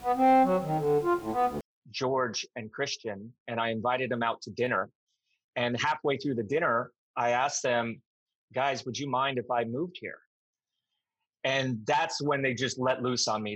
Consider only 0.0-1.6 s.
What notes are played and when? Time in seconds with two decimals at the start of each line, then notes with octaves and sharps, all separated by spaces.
0.02 B3
0.16 C4
0.44 F#3
0.62 D#3
0.77 D3
1.04 F4
1.19 A2
1.32 B3
1.46 D2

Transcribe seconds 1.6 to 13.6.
George and Christian and I invited them out to dinner. And halfway through the dinner, I asked them, guys, would you mind if I moved here? And that's when they just let loose on me.